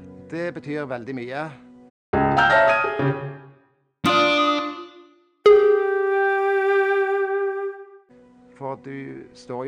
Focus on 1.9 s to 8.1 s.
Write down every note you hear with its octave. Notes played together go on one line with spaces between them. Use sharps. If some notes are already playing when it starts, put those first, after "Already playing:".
C#2 G#4
F5 G5 A#5 E6 F6 G6
C#5 E5 A5 F6 A#6
D#6 F6 G#6 D#7
G#4
C#3 G4
D4 F4 D5 D#6
G4 G#4